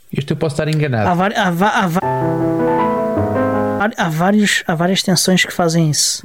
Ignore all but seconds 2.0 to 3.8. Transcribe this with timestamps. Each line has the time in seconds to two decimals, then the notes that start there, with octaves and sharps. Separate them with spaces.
2.02 C3 A5
2.21 E3
2.40 E3
2.59 B3
2.67 A5
2.78 A3 B5
2.96 A3
3.16 G#2
3.35 C4
3.54 G#3